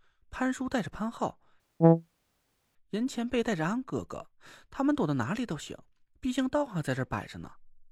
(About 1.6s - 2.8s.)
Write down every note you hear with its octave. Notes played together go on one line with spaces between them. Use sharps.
E3